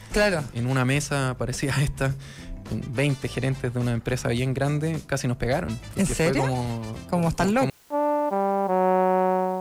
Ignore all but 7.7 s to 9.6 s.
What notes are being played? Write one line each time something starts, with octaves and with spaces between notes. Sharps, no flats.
D4
G3
F#3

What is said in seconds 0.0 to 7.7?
Claro. En una mesa parecida a esta, 20 gerentes de una empresa bien grande casi nos pegaron. ¿En serio? como, ¿Cómo están locos?